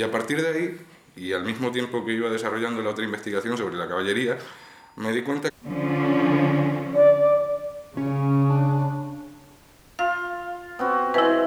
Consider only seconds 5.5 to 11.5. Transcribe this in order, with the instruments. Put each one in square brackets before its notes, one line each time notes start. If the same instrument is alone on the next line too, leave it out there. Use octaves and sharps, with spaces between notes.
[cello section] D3 F3 C#4
[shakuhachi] D5
[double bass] C#3 [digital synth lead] C#4
[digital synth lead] D4
[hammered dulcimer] F4 [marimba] F5
[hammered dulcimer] B3 C4 F#4
[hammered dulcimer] E3 G#3 C5 [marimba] E4 B4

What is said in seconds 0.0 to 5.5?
a partir de ahí, y al mismo tiempo que iba desarrollando la otra investigación sobre la caballería, me di cuenta